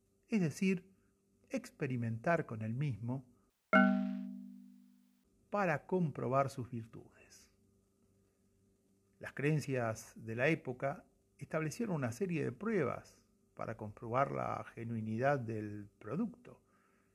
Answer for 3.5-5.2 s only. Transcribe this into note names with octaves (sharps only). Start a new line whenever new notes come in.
G3 B3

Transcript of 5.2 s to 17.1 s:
para comprobar sus virtudes. Las creencias de la época establecieron una serie de pruebas para comprobar la genuinidad del producto,